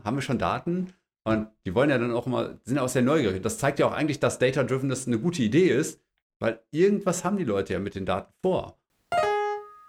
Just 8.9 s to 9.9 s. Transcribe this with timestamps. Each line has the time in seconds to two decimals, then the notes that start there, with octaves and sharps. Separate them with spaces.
9.12 F5
9.17 D#5
9.23 G#4